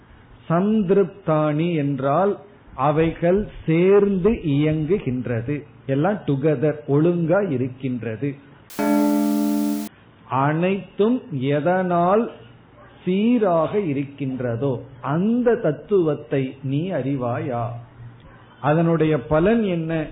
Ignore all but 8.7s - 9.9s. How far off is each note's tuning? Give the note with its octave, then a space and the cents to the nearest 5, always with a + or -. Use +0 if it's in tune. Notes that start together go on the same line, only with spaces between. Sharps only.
G#3 +40 D4 +0 F5 -35